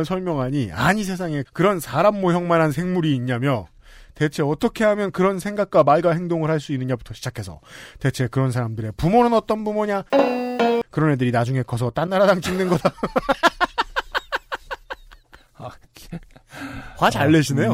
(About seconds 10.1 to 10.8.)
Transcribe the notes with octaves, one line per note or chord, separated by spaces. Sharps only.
C#4
B3
A#3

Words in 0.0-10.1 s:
설명하니 아니 세상에 그런 사람 모형만 한 생물이 있냐며 대체 어떻게 하면 그런 생각과 말과 행동을 할수 있느냐부터 시작해서 대체 그런 사람들의 부모는 어떤 부모냐